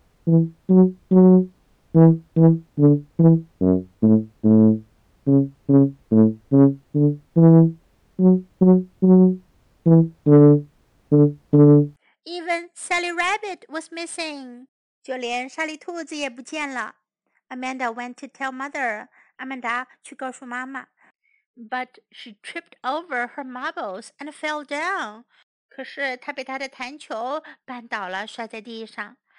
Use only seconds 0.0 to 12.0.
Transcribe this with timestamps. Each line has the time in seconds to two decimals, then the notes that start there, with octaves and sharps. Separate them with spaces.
0.27 E3
0.69 F#3
1.12 F#3
1.95 E3
2.37 E3
2.79 D3
3.19 E3
3.61 F#2
4.03 A2
4.44 A2
5.27 C#3
5.69 C#3
6.11 A2
6.52 C#3
6.95 D3
7.37 E3
8.19 F#3
8.62 F#3
9.03 F#3
9.86 E3
10.27 D3
11.12 D3
11.53 D3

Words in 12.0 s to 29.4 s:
Even Sally Rabbit was missing. 就连莎莉兔子也不见了。Amanda went to tell mother. 阿曼达去告诉妈妈。But she tripped over her marbles and fell down. 可是她被她的弹球绊倒了，摔在地上。